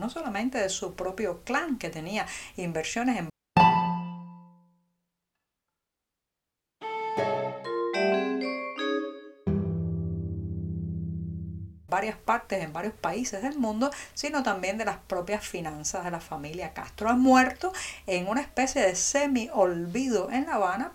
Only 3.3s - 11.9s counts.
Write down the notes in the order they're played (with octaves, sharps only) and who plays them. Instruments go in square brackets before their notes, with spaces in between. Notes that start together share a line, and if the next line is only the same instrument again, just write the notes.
[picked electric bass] F3 [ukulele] A5 B5
[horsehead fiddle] A4
[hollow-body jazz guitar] C2 G#4 E5 [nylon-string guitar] C#5 D#5 G#5
[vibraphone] F4 A#4 C6
G3 A3 G4 D5 E5 F#5
C4 G#4
C5 D5 C#6
C#4 D#4 G#4 C#5
[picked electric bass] E2 G2 E3 G3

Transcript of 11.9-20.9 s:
varias partes, en varios países del mundo, sino también de las propias finanzas de la familia Castro. Ha muerto en una especie de semi-olvido en La Habana